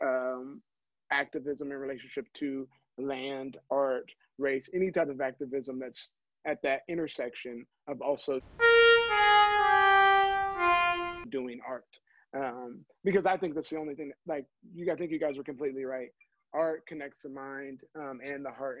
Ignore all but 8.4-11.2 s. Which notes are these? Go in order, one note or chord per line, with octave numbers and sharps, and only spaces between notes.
A#4
G#4
G4
F4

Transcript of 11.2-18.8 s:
doing art um, because i think that's the only thing like you i think you guys are completely right art connects the mind um, and the heart